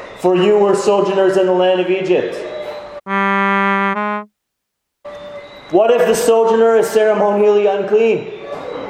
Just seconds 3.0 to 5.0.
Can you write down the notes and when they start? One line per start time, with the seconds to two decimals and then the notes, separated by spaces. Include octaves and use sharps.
3.08 G3
3.95 G#3